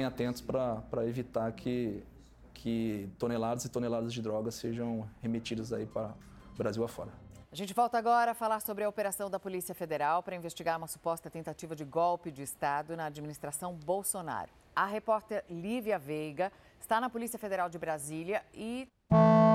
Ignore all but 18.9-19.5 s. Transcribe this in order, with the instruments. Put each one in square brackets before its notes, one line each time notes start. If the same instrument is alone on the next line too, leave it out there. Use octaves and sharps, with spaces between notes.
[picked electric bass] E3 [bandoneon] A3